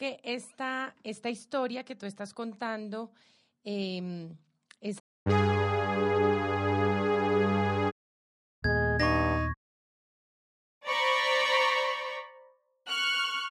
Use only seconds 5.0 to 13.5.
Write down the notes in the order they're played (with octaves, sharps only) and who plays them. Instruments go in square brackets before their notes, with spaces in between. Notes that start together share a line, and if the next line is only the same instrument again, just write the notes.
[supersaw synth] G2 G#4
[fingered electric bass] D#2 A#2 B3 [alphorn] G#3 [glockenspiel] G#6
[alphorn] G2 [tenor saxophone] D#4 [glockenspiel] C#6 A#6
[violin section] C5 D5 A#5 B5 C#6
C#6 F6 F#6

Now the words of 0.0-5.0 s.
que esta, esta historia que tú estás contando em, es